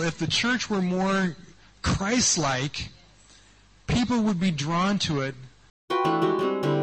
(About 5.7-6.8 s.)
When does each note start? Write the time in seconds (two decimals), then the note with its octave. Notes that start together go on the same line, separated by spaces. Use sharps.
5.90 F4 F#4 B4 G5
6.05 E3 A3 D4 A4
6.22 G#3 F#4 G4
6.39 G3 G#3 C4
6.63 D3 G3 C4 E4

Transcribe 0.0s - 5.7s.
If the church were more Christ-like, people would be drawn to it